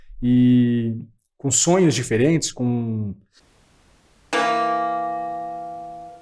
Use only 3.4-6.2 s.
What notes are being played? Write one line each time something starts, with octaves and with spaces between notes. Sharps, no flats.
E3 A#3